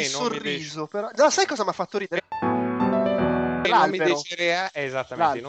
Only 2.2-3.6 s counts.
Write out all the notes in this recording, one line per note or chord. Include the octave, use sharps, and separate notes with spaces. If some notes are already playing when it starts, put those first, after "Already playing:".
A5
A2 F#3 B3 G#5
B2 G3 C4 A5
E5
D5
E2 B2 F#3 D5